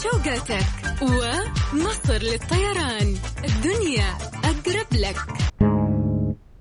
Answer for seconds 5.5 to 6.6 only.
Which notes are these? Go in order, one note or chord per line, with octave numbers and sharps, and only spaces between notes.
D2 G#2 G#3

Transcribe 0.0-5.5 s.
شوقاتك. ومصر للطيران. الدنيا أقرب لك.